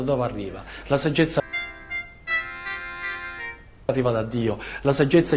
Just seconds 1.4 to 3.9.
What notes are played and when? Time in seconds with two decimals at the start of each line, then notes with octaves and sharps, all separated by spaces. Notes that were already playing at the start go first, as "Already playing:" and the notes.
Already playing: C4 E4 G4
1.54 F5
1.91 F5
2.28 C4 F4 E5
2.65 G4
3.03 G4
3.39 A#4